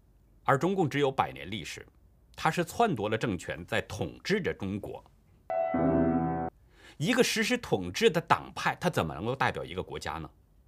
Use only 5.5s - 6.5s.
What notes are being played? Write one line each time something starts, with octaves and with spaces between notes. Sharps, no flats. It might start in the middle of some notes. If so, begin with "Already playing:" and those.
Already playing: E5 F#5
E2 C3 E3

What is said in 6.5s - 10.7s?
一个实施统治的党派，它怎么能够代表一个国家呢？